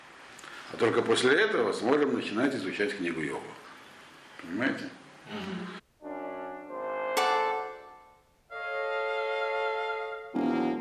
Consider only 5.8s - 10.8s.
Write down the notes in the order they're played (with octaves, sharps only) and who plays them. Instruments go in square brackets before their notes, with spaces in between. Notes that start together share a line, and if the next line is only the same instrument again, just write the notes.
[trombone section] F#2 C#4 D4
G#1 D4 C5
[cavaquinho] A4 D5 F#5
[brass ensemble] A4 C#5 D#5 [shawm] F5
[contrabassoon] E1 [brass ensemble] F3 F#3 A#3